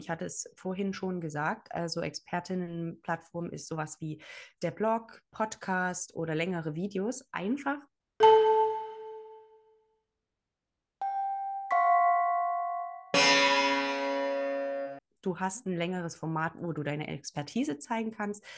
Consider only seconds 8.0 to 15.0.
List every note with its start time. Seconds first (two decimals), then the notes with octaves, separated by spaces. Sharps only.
8.20 A4 A5
11.01 G5
11.71 F5 F#5 C6 C#6 B6
13.14 C#3 B3 C#4